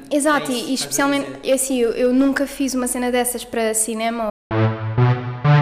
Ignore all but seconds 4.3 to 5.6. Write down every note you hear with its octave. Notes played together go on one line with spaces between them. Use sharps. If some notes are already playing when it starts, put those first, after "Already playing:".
A2
B2
D3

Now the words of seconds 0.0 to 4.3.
Exato, é isso, e especialmente, assim, eu, eu, nunca fiz uma cena dessas para cinema